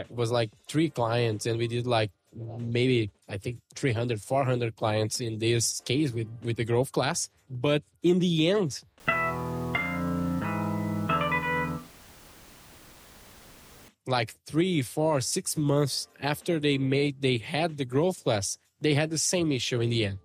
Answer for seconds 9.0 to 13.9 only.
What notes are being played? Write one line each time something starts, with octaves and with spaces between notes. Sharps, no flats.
E2 B2 E5
F2 D3 F5
G#2 E3
E2 D3 E5
D5
B4
B4